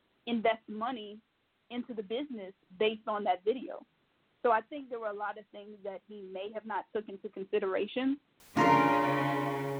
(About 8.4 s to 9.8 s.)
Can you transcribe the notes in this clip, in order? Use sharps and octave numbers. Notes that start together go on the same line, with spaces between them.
C#3 D4 F4 A#4 A#5 C6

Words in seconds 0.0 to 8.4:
invest money into the business based on that video. So I think there were a lot of things that he may have not took into consideration